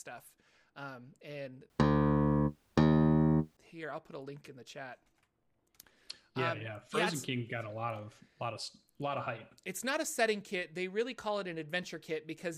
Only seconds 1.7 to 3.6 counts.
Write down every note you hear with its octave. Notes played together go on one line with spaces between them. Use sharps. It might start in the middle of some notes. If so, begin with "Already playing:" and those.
D2
D#2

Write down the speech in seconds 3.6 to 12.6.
here I'll put a link in the chat. Yeah, Um, yeah. yeah, Frozen it's- King got a lot of lot of lot of hype. it's not a setting kit. They really call it an adventure kit because